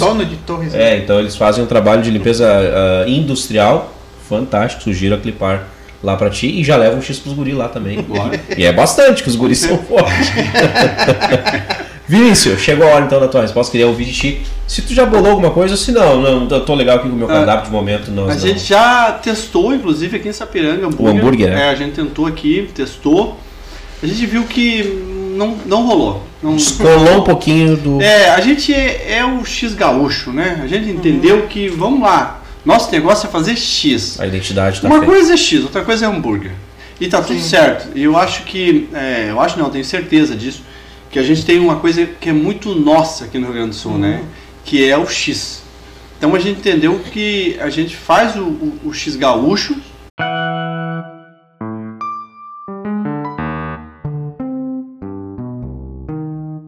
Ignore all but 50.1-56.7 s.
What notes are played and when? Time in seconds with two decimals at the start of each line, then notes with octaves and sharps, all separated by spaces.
50.19 E3 F#5
51.61 A2
52.01 D6
52.68 G3
52.85 G#3
53.05 D3
53.25 B5
53.38 D#2
54.05 D3
54.40 C4
55.02 G2
55.38 B2
55.62 C2
56.09 D#3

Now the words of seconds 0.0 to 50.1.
dono de torres. né? É, então eles fazem um trabalho de limpeza ah, industrial fantástico. Sugiro a Clipar lá pra ti e já leva um X pros guri lá também. E é bastante, que os guris são fortes. Vinícius, chegou a hora então da tua resposta. Queria ouvir de ti. Se tu já bolou alguma coisa, se não, não, eu tô legal aqui com o meu Ah, cardápio de momento. Nós A não. gente já testou, inclusive, aqui em Sapiranga, hambúrguer. hambúrguer, né? É, a gente tentou aqui, testou. A gente viu que não, não rolou. Não, Descolou um pouquinho do. É, a gente é, é o X gaúcho, né? A gente entendeu que, vamos lá, nosso negócio é fazer X. A identidade tá Uma feita. coisa é X, outra coisa é hambúrguer. E tá tudo Sim. certo. E eu acho que, é, eu acho não, tenho certeza disso, que a gente tem uma coisa que é muito nossa aqui no Rio Grande do Sul, né? Que é o X. Então a gente entendeu que a gente faz o, o- o X gaúcho